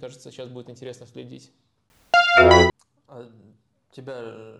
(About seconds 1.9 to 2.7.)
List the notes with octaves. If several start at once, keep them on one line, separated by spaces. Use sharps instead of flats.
F5
F2 F#4 B4 E5
B5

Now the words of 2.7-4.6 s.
А тебя